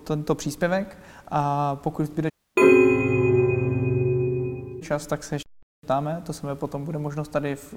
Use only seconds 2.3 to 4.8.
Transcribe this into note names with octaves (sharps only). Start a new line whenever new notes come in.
A1 E2 C3 C4 C#4 F#4 G#4 D#7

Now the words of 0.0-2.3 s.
tento příspěvek a pokud zbyde